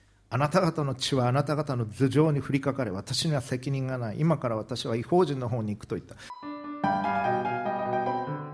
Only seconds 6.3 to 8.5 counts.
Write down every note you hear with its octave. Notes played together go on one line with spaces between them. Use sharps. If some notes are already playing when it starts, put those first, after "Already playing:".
Already playing: B5
D4
D4
G2 G5 B5
G3 F5 G#5
G#5
B2 D#5 G5
B2 F5 G#5
G3 D#5 G5
D#5 G5
B2
D#5 G5
C4 G5 B5
D3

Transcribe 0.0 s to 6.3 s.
あなた方の血はあなた方の頭上に降りかかれ私には責任がない。今から私は違法人の方に行くと言った。